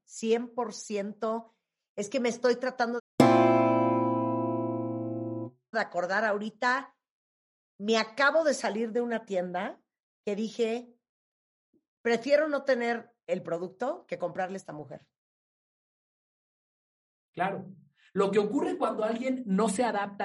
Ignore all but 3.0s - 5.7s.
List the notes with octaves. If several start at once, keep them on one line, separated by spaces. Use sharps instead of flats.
A#2 C4 E4 F4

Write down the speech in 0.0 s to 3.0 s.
100%. Es que me estoy tratando